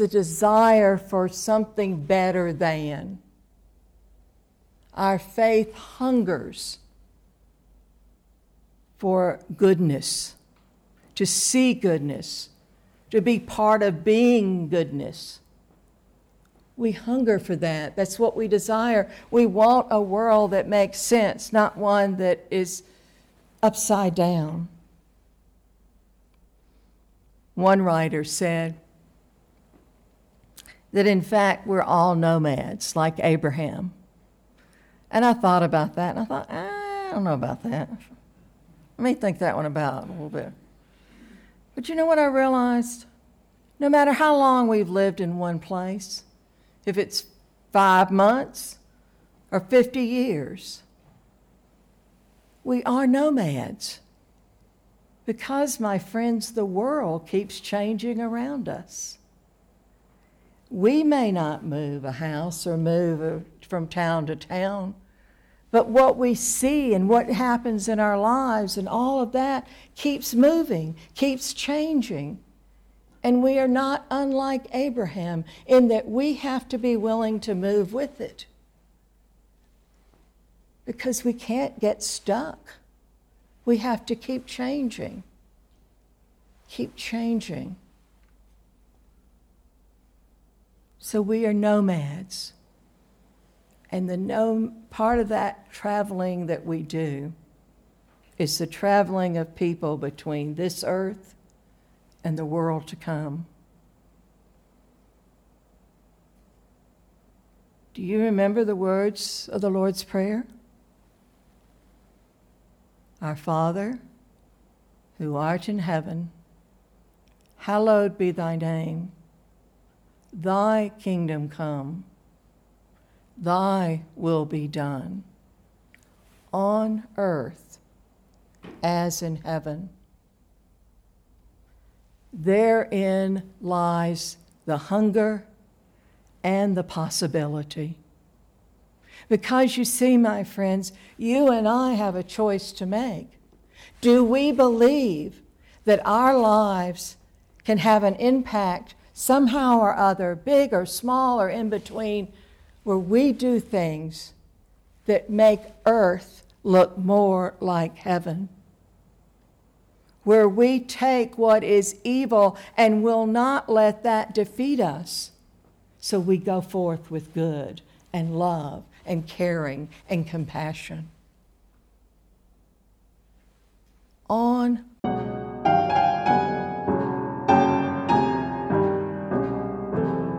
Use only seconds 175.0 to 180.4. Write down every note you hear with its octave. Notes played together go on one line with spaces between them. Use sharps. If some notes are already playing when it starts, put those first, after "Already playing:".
C#2 B2 F#3 F#5
G1 G2 D#3 F#3 F5 G5
G#5
F5 G5
F#1 F2 D3 G3 B3 F#5 G#5
E1 E2 C#3 F#3
G1 F#2 C#3 F#3 A#3 G5 A5
D2 C3 F3 G#5 A#5
G2 D#3 G3
C2 B2 G#3 C#4
F#1 E2 C3 E3 A3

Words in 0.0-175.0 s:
a desire for something better than. Our faith hungers for goodness, to see goodness, to be part of being goodness. We hunger for that. That's what we desire. We want a world that makes sense, not one that is upside down. One writer said that in fact we're all nomads, like Abraham. And I thought about that, and I thought, ah, I don't know about that. Let me think that one about a little bit. But you know what I realized? No matter how long we've lived in one place, if it's five months or 50 years, we are nomads. Because, my friends, the world keeps changing around us. We may not move a house or move from town to town, but what we see and what happens in our lives and all of that keeps moving, keeps changing. And we are not unlike Abraham in that we have to be willing to move with it. Because we can't get stuck. We have to keep changing. Keep changing. So we are nomads. And the no, part of that traveling that we do is the traveling of people between this earth and the world to come. Do you remember the words of the Lord's Prayer? Our Father, who art in heaven, hallowed be thy name. Thy kingdom come Thy will be done on earth as in heaven. therein lies the hunger and the possibility. Because you see, my friends, you and I have a choice to make. Do we believe that our lives can have an impact somehow or other, big or small or in between, where we do things that make earth look more like heaven? Where we take what is evil and will not let that defeat us. So we go forth with good and love and caring and compassion. On